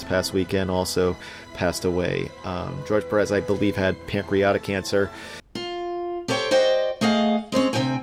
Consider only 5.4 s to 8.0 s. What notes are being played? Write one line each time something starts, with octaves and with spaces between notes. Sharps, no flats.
F4
G4 A4 C5 C#5 G5
F#4 C5 D5 D#5 G5
A3 G#4 D#5 F5 F#5
G#3 C4 C#4 C#5
D2 C3 F3 D#4 G5 G#5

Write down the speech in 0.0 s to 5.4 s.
past weekend also passed away. Um, George Perez, I believe, had pancreatic cancer,